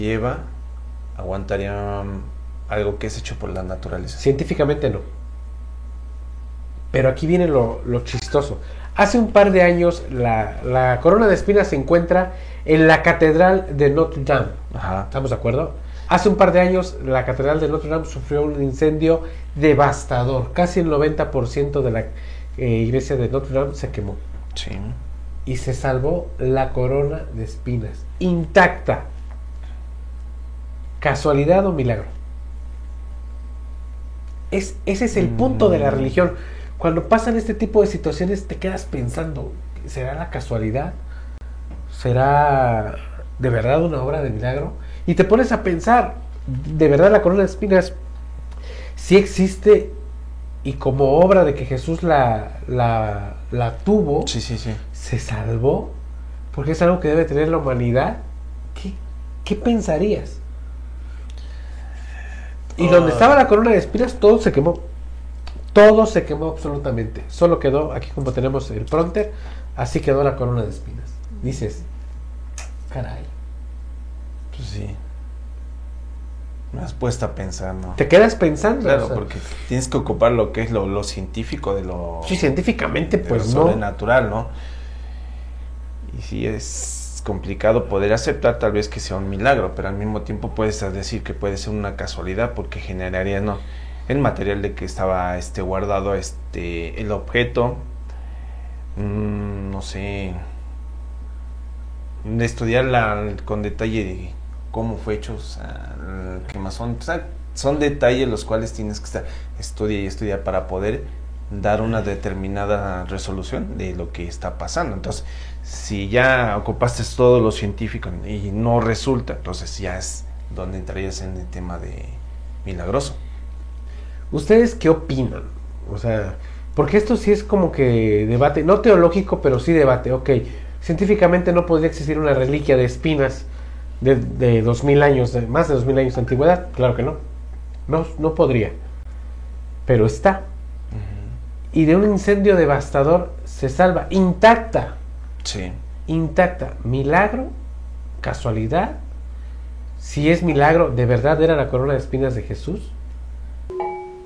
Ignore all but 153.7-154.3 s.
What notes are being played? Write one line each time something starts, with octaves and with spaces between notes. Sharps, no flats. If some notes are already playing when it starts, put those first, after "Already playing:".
Already playing: F#4
G#5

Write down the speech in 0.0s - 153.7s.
lleva aguantaría um, algo que es hecho por la naturaleza? Científicamente no. Pero aquí viene lo, lo chistoso. Hace un par de años la, la, corona de espinas se encuentra en la catedral de Notre Dame. Ajá. ¿Estamos de acuerdo? Hace un par de años la Catedral de Notre Dame sufrió un incendio devastador. Casi el 90% de la eh, iglesia de Notre Dame se quemó. Sí. Y se salvó la corona de espinas, intacta. ¿Casualidad o milagro? Es, ese es el punto de la religión. Cuando pasan este tipo de situaciones te quedas pensando, ¿será la casualidad? ¿Será de verdad una obra de milagro? Y te pones a pensar, de verdad la corona de espinas sí existe y como obra de que Jesús la, la, la tuvo, sí, sí, sí. se salvó, porque es algo que debe tener la humanidad. ¿Qué, qué pensarías? Y donde estaba la corona de espinas, todo se quemó. Todo se quemó absolutamente. Solo quedó, aquí como tenemos el pronter, así quedó la corona de espinas. Dices, caray. Pues sí. Me has puesto a pensar, ¿no? Te quedas pensando. Claro, o sea, porque tienes que ocupar lo que es lo, lo científico de lo. Sí, científicamente, de pues lo no. sobrenatural, ¿no? Y sí es complicado poder aceptar tal vez que sea un milagro, pero al mismo tiempo puedes decir que puede ser una casualidad porque generaría, ¿no? El material de que estaba este guardado, este, el objeto, mmm, no sé, de estudiarla con detalle de cómo fue hecho, o sea, son, o sea, son detalles los cuales tienes que estar estudia y estudiar para poder dar una determinada resolución de lo que está pasando. Entonces, si ya ocupaste todo lo científico y no resulta, entonces ya es donde entrarías en el tema de milagroso. ¿Ustedes qué opinan? O sea, porque esto sí es como que debate, no teológico, pero sí debate, ok científicamente no podría existir una reliquia de espinas de, de 2000 años, de más de 2000 años de antigüedad. Claro que no. No, no podría. Pero está. Uh -huh. Y de un incendio devastador se salva intacta. Sí. Intacta. Milagro, casualidad. Si es milagro, ¿de verdad era la corona de espinas de Jesús?